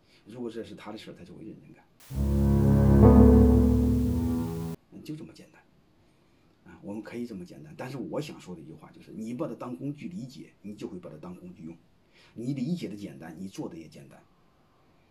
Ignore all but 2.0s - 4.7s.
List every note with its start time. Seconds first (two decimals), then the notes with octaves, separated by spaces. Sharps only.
2.12 C#2 G#2
3.01 A2 A3 B3
4.01 E2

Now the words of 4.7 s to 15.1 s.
嗯，就这么简单，啊，我们可以这么简单。但是我想说的一句话就是，你把它当工具理解，你就会把它当工具用。你理解的简单，你做的也简单，